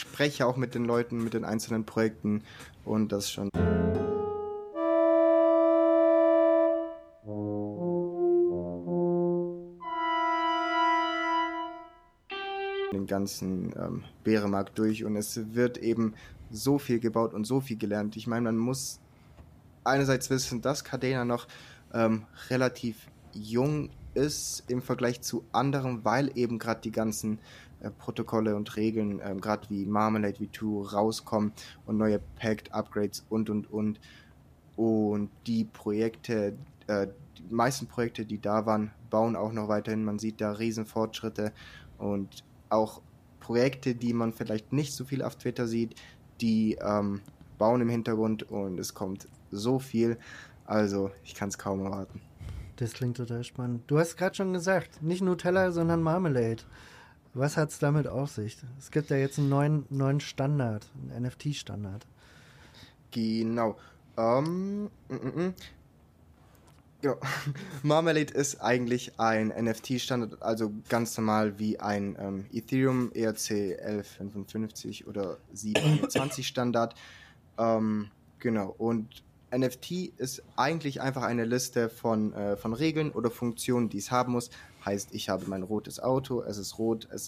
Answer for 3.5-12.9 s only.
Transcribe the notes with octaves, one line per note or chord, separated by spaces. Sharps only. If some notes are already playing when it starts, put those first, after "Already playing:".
F2 G#3 A3
G#4
E4 D5
G#2
F3
F4
F2
F3
E4 F4 B5
G4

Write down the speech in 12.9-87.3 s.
den ganzen ähm, Bäremarkt durch und es wird eben so viel gebaut und so viel gelernt. Ich meine, man muss einerseits wissen, dass Cadena noch ähm, relativ jung ist im Vergleich zu anderen, weil eben gerade die ganzen äh, Protokolle und Regeln, ähm, gerade wie Marmalade V2 rauskommen und neue Packed Upgrades und und und und die Projekte, äh, die meisten Projekte, die da waren, bauen auch noch weiterhin. Man sieht da Riesenfortschritte und auch Projekte, die man vielleicht nicht so viel auf Twitter sieht, die ähm, bauen im Hintergrund und es kommt so viel. Also ich kann es kaum erwarten. Das klingt total spannend. Du hast gerade schon gesagt, nicht Nutella, sondern Marmalade. Was hat es damit auf sich? Es gibt ja jetzt einen neuen, neuen Standard, einen NFT-Standard. Genau. Ähm, m -m -m. Ja, Marmalade ist eigentlich ein NFT-Standard, also ganz normal wie ein ähm, Ethereum ERC 1155 oder 720 Standard. Ähm, genau, und NFT ist eigentlich einfach eine Liste von, äh, von Regeln oder Funktionen, die es haben muss. Heißt, ich habe mein rotes Auto, es ist rot, es